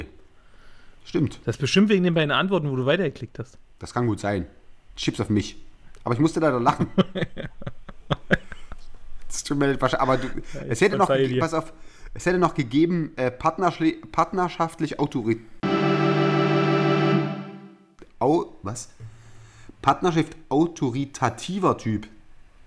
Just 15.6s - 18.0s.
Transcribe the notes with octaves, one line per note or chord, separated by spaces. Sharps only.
D3 F#3 G3 E4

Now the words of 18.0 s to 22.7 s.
au, was? Partnerschaft autoritativer Typ.